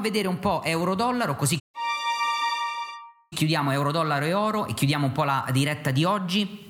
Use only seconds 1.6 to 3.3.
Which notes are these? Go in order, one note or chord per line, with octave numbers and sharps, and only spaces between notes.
A#5 D6